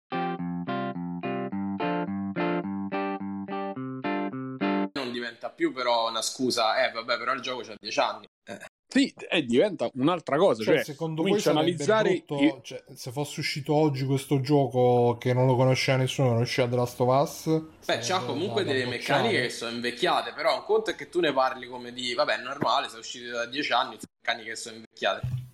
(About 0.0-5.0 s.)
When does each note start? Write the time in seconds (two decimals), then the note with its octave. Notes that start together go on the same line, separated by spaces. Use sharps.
0.12 F3 C4 G4
0.39 F2
0.67 C3 G3 F4
0.95 F2
1.23 C3 G3 F4
1.52 G2
1.80 F3 D4 F4 A4
2.07 G2
2.36 F3 D4 F4 A4
2.64 G2
2.92 G3 D4 G4
3.20 G2
3.48 G3 D4 G4
3.76 C3
4.04 G3 D4 F4 A4
4.33 C3
4.61 G3 D4 F4 A4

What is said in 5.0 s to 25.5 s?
non diventa più però una scusa. Eh, vabbè, però il gioco c'ha 10 anni. Eh. Sì, e diventa un'altra cosa. Cioè, cioè secondo voi analizzare brutto, i... cioè, se fosse uscito oggi questo gioco che non lo conosceva nessuno, conosceva The Last of Us. Beh, c'ha comunque delle meccaniche che sono invecchiate, però un conto è che tu ne parli come di, vabbè, è normale, sei uscito da dieci anni, meccaniche che sono invecchiate.